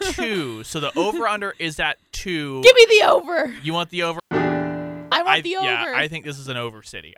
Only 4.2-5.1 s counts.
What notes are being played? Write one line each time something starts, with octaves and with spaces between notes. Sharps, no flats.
E2 A#2 D3 D4 G4 G#4